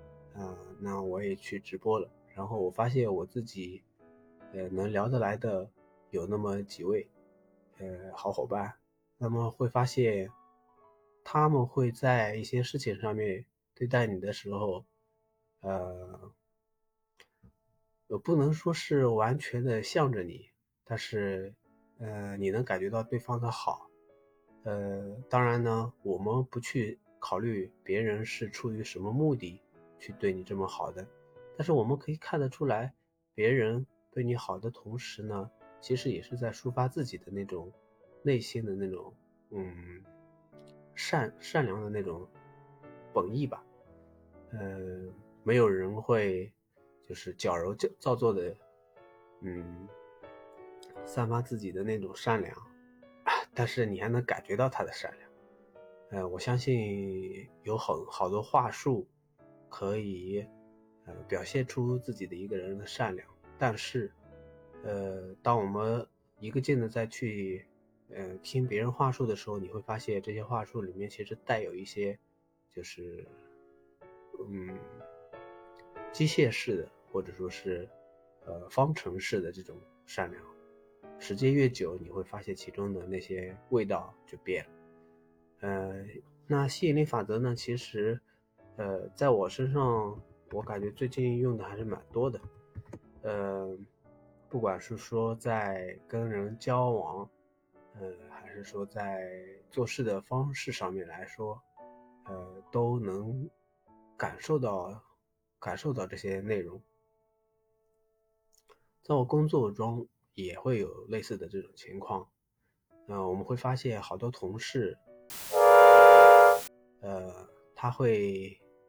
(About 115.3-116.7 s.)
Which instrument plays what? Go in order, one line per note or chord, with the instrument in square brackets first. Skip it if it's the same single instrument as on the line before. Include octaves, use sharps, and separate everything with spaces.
[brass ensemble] G#4 A#4 B4 D5 F5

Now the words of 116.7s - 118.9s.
呃，他会